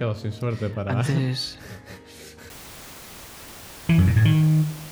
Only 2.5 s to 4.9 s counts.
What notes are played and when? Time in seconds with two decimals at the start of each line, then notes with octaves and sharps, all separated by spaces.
3.89 E3
3.98 F#2
4.07 A#2
4.16 A2
4.25 D#3